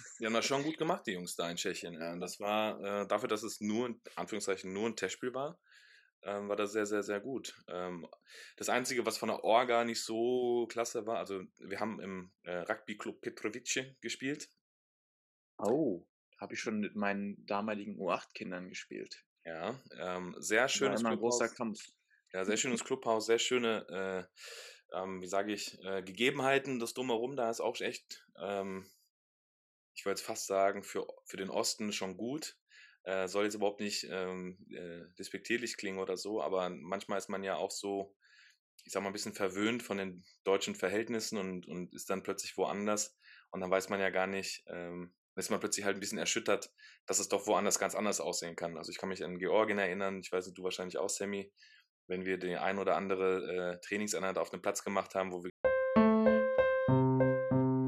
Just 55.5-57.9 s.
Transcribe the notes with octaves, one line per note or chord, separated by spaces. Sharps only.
C5
A3
C5
C5
C3
C5
C3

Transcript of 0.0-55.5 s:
Die haben das schon gut gemacht, die Jungs da in Tschechien. Das war äh, dafür, dass es nur, in Anführungszeichen, nur ein Testspiel war, ähm, war das sehr, sehr, sehr gut. Ähm, das Einzige, was von der Orga nicht so klasse war, also wir haben im äh, Rugby Club Petrovice gespielt. Oh, habe ich schon mit meinen damaligen U8-Kindern gespielt. Ja, ähm, sehr schönes war immer ein großer Kampf. Ja, sehr schönes Clubhaus, sehr schöne, äh, ähm, wie sage ich, äh, Gegebenheiten. Das Drumherum da ist auch echt, ähm, ich würde jetzt fast sagen, für, für den Osten schon gut. Äh, soll jetzt überhaupt nicht ähm, äh, despektierlich klingen oder so, aber manchmal ist man ja auch so, ich sag mal, ein bisschen verwöhnt von den deutschen Verhältnissen und, und ist dann plötzlich woanders und dann weiß man ja gar nicht, ähm, ist man plötzlich halt ein bisschen erschüttert, dass es doch woanders ganz anders aussehen kann. Also ich kann mich an Georgien erinnern, ich weiß nicht, du wahrscheinlich auch, Sammy, wenn wir die ein oder andere äh, Trainingseinheit auf dem Platz gemacht haben, wo wir